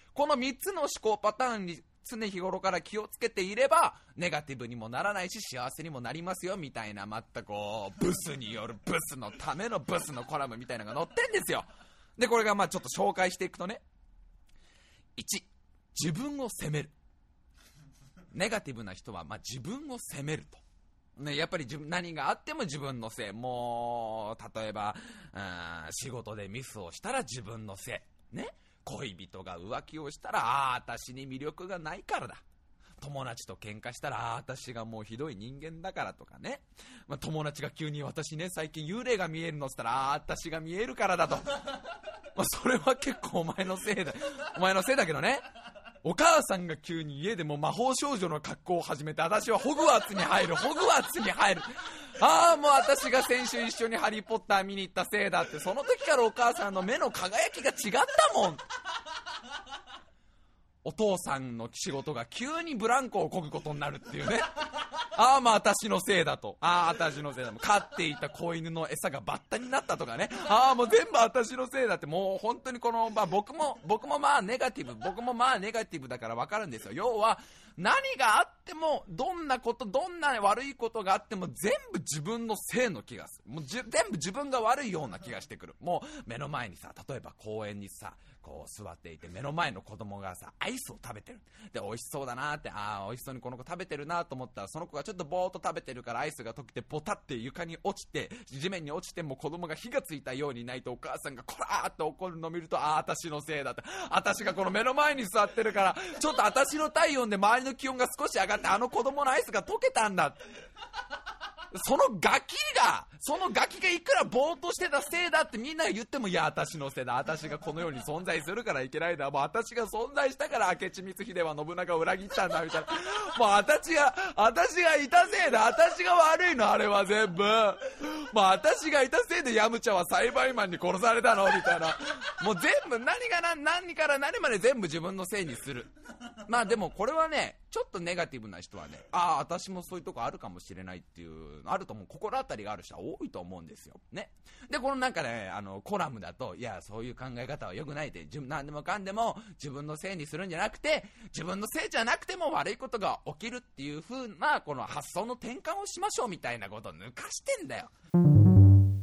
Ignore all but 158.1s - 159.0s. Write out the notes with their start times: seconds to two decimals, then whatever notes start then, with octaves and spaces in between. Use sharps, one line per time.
158.14 F3
158.24 D3
158.35 G#2
158.45 F#3
158.56 G2